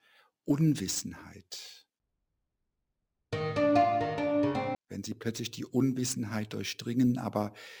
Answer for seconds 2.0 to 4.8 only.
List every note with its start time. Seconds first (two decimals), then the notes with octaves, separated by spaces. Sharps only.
3.33 D#3
3.56 D4
3.76 F4
4.01 D#3
4.18 D4
4.43 C#3
4.55 C4